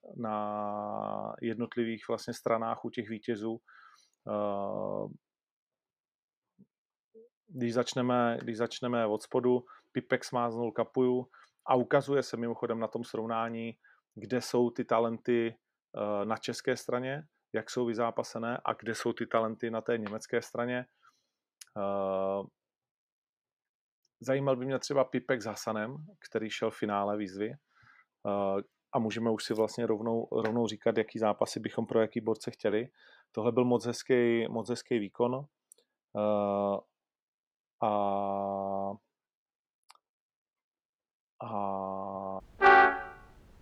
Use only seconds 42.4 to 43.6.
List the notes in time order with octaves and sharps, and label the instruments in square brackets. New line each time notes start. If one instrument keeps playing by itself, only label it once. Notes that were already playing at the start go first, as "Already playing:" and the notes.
[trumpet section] A3 C#4 F#4 G4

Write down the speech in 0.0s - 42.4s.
na jednotlivých vlastně stranách u těch vítězů. Když začneme, když začneme od spodu, Pipek smáznul Kapuju a ukazuje se mimochodem na tom srovnání, kde jsou ty talenty na české straně, jak jsou vyzápasené a kde jsou ty talenty na té německé straně. Zajímal by mě třeba Pipek s Hasanem, který šel v finále výzvy. Uh, a můžeme už si vlastně rovnou, rovnou říkat, jaký zápasy bychom pro jaký borce chtěli. Tohle byl moc hezký, moc hezký výkon. A, a